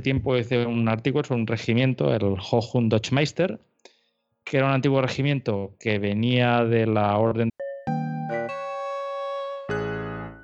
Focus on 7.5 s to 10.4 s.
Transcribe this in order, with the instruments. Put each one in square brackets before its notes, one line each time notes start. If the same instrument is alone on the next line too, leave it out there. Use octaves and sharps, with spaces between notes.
[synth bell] C#5
[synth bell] D#3 A#3 [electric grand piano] G5
[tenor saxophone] A#2 [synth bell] F#6 B6
[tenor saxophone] C#5 [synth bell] E7
[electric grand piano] A1 G#4 F#6